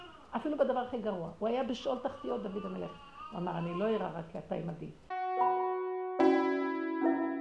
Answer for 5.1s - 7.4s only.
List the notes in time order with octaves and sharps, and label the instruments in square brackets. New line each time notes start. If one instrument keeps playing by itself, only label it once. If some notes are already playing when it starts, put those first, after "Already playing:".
Already playing: [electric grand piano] F#4
[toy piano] B4 F#5 B5
[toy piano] C#4 F#4 B4 D5 G5 [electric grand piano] E4
[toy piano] C#4 E4 B4 E5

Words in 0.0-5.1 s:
אפילו בדבר הכי גרוע. הוא היה בשאול תחתיות, דוד המלך. הוא אמר, אני לא אירא רק כי אתה עמדי.